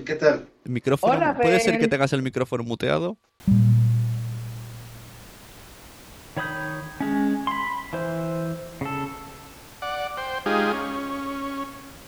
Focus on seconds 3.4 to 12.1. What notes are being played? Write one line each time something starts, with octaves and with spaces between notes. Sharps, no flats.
A#2 G3
D#3 C#5 B5 D#6 G6
G#3 C#4
B5 C6
E3 C5
C#3 A4
D5 F#5
C5 G5
G#3 D#4 F4 G4 G#4
C#4